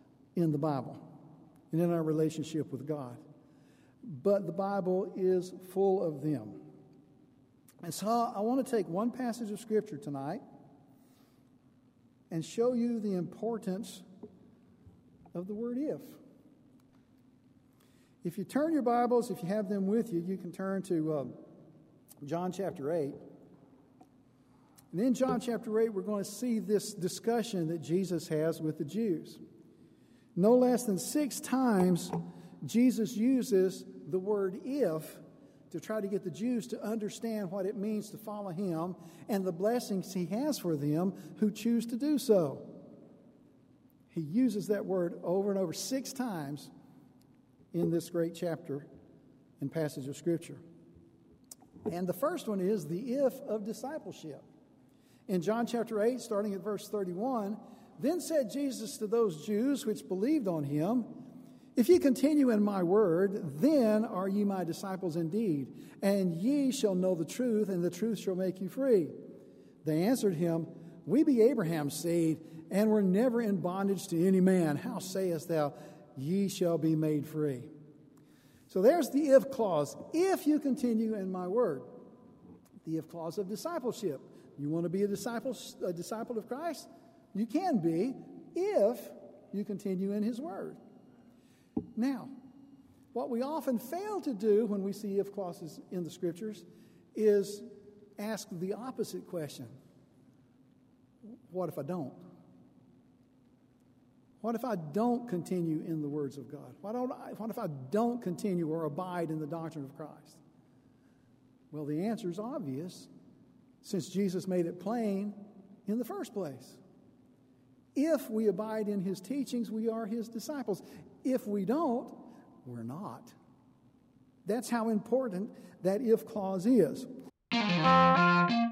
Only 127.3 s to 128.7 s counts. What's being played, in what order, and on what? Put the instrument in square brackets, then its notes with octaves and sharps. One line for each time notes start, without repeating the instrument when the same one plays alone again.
[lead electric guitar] A#3
G#3
F3
D#3
[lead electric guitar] F3 [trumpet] C4
[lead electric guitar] F3 [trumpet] F4
[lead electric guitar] A#3